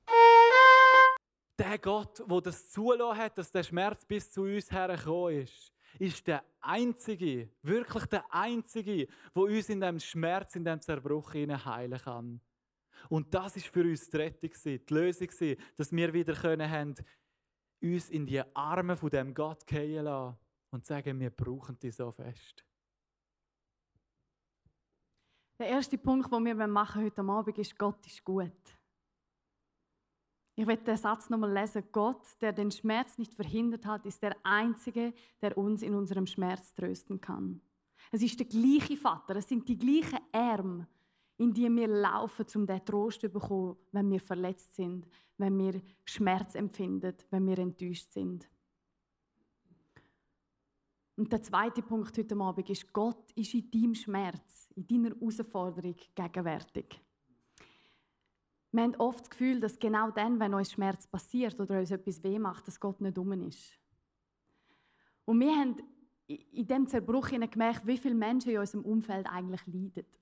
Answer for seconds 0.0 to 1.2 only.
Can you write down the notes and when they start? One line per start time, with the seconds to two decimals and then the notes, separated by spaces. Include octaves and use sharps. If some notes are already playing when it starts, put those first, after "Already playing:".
0.10 A#4
0.53 C5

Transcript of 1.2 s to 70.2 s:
der Gott, der das zulassen hat, dass der Schmerz bis zu uns hergekommen ist, ist der Einzige, wirklich der Einzige, der uns in dem Schmerz, in dem Zerbruch heilen kann. Und das ist für uns die Rettung, die Lösung, dass wir wieder können haben, uns in die Arme von dem Gott gehen lassen und sagen, wir brauchen dich so fest. Der erste Punkt, den wir machen heute Abend, ist, Gott ist gut. Ich werde den Satz nochmal lesen. Gott, der den Schmerz nicht verhindert hat, ist der Einzige, der uns in unserem Schmerz trösten kann. Es ist der gleiche Vater, es sind die gleichen Arme, in die wir laufen, um den Trost zu bekommen, wenn wir verletzt sind, wenn wir Schmerz empfinden, wenn wir enttäuscht sind. Und der zweite Punkt heute Abend ist, Gott ist in deinem Schmerz, in deiner Herausforderung gegenwärtig. Wir haben oft das Gefühl, dass genau dann, wenn uns Schmerz passiert oder uns etwas weh macht, dass Gott nicht um ist. Und wir haben in diesem Zerbruch gemerkt, wie viele Menschen in unserem Umfeld eigentlich leiden